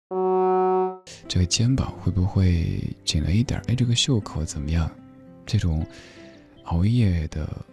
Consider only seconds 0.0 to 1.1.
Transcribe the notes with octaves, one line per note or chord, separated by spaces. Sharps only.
F#3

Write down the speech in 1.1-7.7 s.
这个肩膀会不会紧了一点？哎，这个袖口怎么样？这种熬夜的